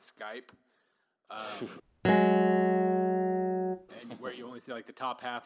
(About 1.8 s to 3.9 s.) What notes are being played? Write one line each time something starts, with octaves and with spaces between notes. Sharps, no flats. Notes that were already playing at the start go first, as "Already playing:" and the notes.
F#3 G#3